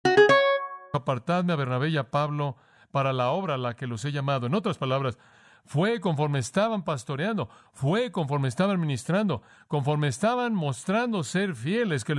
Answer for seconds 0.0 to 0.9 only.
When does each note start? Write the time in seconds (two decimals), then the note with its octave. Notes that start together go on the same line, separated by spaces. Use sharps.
0.05 F#4
0.17 G#4
0.29 C#5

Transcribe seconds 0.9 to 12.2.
apartadme a Bernabé y a Pablo para la obra a la que los he llamado. En otras palabras, fue conforme estaban pastoreando, fue conforme estaban ministrando, conforme estaban mostrando ser fieles que el